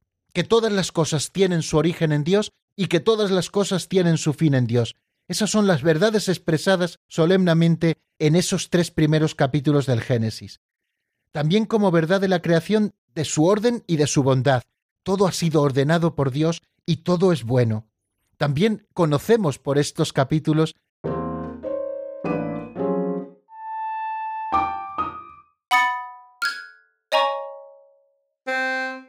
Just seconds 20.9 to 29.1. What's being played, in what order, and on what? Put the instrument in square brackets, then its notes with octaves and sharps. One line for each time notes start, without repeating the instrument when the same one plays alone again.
[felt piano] E2 A#3 C4
D#4 C5 C#5
A1 A#3 D4 B4 D6 D#7
F3 F#3 C4 C#4 G#4
[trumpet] A5
[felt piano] G5 D6
D#6
[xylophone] F#5 B5 D#6 A6 C#7
F6 F#6 G#6
C#5 D#5 G#5 A#5 C#6
[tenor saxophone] C4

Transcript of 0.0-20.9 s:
que todas las cosas tienen su origen en Dios y que todas las cosas tienen su fin en Dios. Esas son las verdades expresadas solemnemente en esos tres primeros capítulos del Génesis. También como verdad de la creación, de su orden y de su bondad. Todo ha sido ordenado por Dios y todo es bueno. También conocemos por estos capítulos